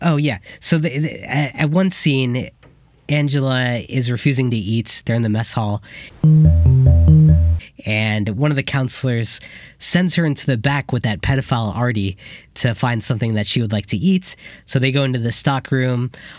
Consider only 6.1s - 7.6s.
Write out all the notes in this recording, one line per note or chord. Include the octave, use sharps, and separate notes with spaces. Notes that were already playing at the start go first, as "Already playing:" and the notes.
D#3
E2
C3
E2
D#3
E2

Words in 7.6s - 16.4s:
and one of the counselors sends her into the back with that pedophile Artie to find something that she would like to eat. So they go into the stock room.